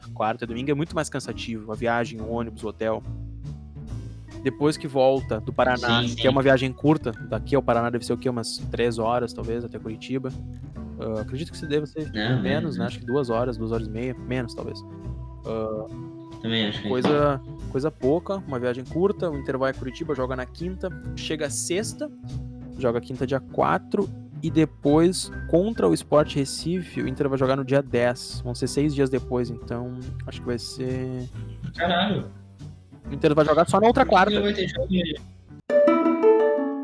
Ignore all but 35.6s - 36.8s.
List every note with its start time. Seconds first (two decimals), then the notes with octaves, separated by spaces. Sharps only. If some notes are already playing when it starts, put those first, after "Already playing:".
35.70 D5
35.87 E4
36.05 E4
36.23 A4
36.40 D5
36.57 C#4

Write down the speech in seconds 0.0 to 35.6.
quarta e domingo, é muito mais cansativo. A viagem, o ônibus, o hotel. Depois que volta do Paraná, Sim, sim. que é uma viagem curta, daqui ao Paraná deve ser o quê? Umas três horas, talvez, até Curitiba. Ah, acredito que você deva ser Não, menos, não, né? Acho que duas horas, duas horas e meia, menos talvez. Também acho que Coisa, coisa pouca, uma viagem curta. O Inter vai a Curitiba, joga na quinta, chega sexta, joga quinta dia 4 e depois contra o Sport Recife, o Inter vai jogar no dia 10. Vão ser seis dias depois, então acho que vai ser. Caralho. O Inter vai jogar só na outra quarta, Não vai ter jogo.